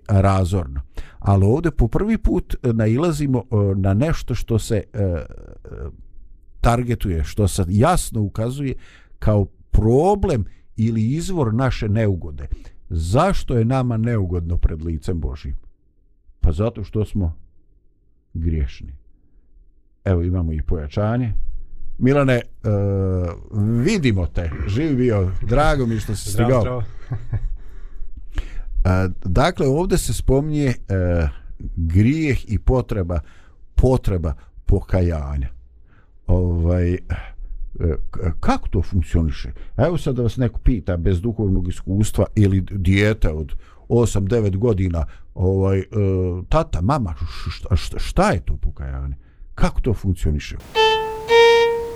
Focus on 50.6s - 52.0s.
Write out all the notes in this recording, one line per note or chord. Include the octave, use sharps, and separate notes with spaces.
A4
A#4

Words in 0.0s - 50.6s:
razorno. Ali ovdje po prvi put e, nailazimo e, na nešto što se e, targetuje, što se jasno ukazuje kao problem ili izvor naše neugode. Zašto je nama neugodno pred licem Božim? Pa zato što smo griješni. Evo imamo i pojačanje. Milane, uh, vidimo te, živi bio, drago mi što si stigao. uh, dakle, ovdje se spominje uh, grijeh i potreba, potreba pokajanja. Ovaj, kako to funkcioniše? Evo sad da vas neko pita bez duhovnog iskustva ili dijete od 8-9 godina, ovaj, tata, mama, šta, šta, šta je to pokajanje? Kako to funkcioniše?